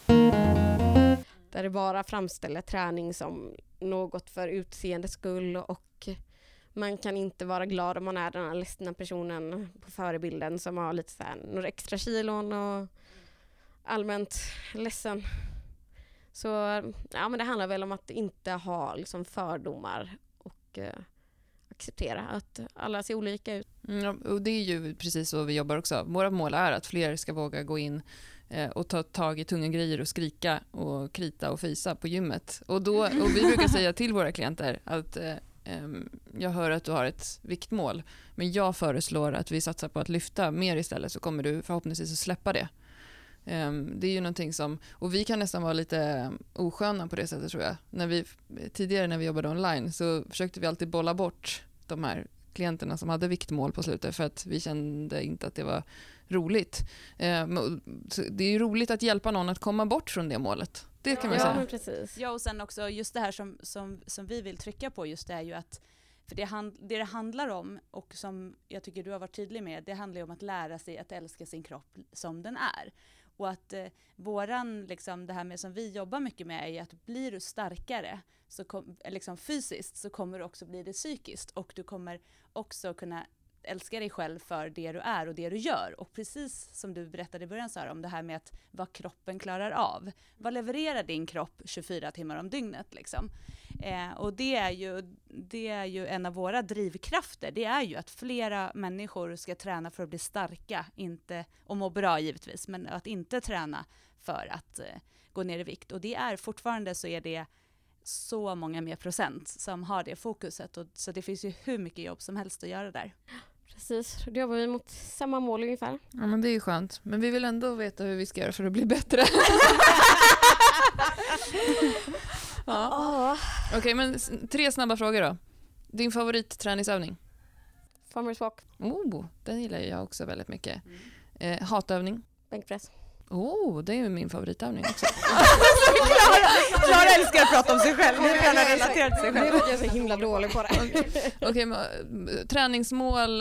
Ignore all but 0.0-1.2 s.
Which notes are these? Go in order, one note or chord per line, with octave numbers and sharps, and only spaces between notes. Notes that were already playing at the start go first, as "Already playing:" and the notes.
D#3 A#3
G#3
F2
G#3
F2 A#3
C4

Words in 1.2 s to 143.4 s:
Där det bara framställer träning som något för utseendets skull och man kan inte vara glad om man är den här ledsna personen på förebilden som har lite så här, några extra kilon och allmänt ledsen. Så ja, men det handlar väl om att inte ha liksom fördomar och eh, acceptera att alla ser olika ut. Mm, och det är ju precis så vi jobbar också. Våra mål är att fler ska våga gå in eh, och ta tag i tunga grejer och skrika och krita och fisa på gymmet. Och, då, och vi brukar säga till våra klienter att eh, ehm, jag hör att du har ett viktmål, men jag föreslår att vi satsar på att lyfta mer istället så kommer du förhoppningsvis att släppa det. Ehm, Det är ju någonting som, och vi kan nästan vara lite osköna på det sättet tror jag. När vi, tidigare när vi jobbade online så försökte vi alltid bolla bort de här klienterna som hade viktmål på slutet för att vi kände inte att det var roligt. Ehm, Det är ju roligt att hjälpa någon att komma bort från det målet. Det kan man ja, säga. men precis. Ja, och sen också just det här som, som, som vi vill trycka på just det är ju att för det, hand, det det handlar om, och som jag tycker du har varit tydlig med, det handlar ju om att lära sig att älska sin kropp som den är. Och att eh, våran, liksom, det här med som vi jobbar mycket med är ju att blir du starkare så kom, liksom fysiskt så kommer du också bli det psykiskt. Och du kommer också kunna älska dig själv för det du är och det du gör. Och precis som du berättade i början Sara om det här med att vad kroppen klarar av. Vad levererar din kropp 24 timmar om dygnet liksom? Eh, och det är, ju, det är ju en av våra drivkrafter. Det är ju att flera människor ska träna för att bli starka, inte, och må bra givetvis, men att inte träna för att eh, gå ner i vikt. Och det är fortfarande så är det så många mer procent som har det fokuset. Och, så det finns ju hur mycket jobb som helst att göra där. Precis, då jobbar vi mot samma mål ungefär. Ja, men det är ju skönt. Men vi vill ändå veta hur vi ska göra för att bli bättre. ja. Okej, men s- tre snabba frågor då. Din favoritträningsövning? Farmers walk, Oh, den gillar jag också väldigt mycket. Eh, hatövning? bänkpress. Oh, det är ju min favoritövning också. Klara älskar att prata om sig själv, nu kan han relatera till sig Det är själv. jag är så himla dålig på det. Okej, men, eh, träningsmål.